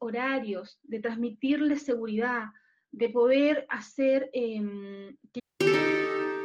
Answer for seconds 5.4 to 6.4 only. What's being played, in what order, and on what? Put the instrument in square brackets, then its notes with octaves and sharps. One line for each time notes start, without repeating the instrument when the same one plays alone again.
[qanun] G4
A4
D#4